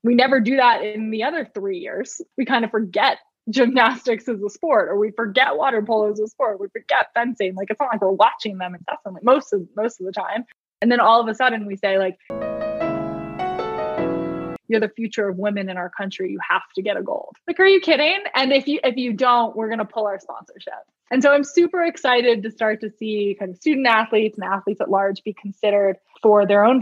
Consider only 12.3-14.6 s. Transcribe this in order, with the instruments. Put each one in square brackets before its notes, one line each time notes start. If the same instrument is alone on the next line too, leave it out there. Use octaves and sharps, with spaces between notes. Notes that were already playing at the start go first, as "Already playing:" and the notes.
Already playing: [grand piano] A2 E3 G#3 B3 C#5
D#5
D#5
D#2 C#3 G#3 E4 E5
F#4 F#5
A4 A5
D#5
E2 B2 F#3 C#4 E4 E5